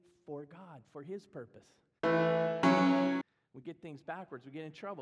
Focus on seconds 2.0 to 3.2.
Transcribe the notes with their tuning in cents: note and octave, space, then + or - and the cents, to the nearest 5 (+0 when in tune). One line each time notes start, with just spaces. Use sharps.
E3 +5 A3 +0
F#3 +0 C#4 -10 E4 +30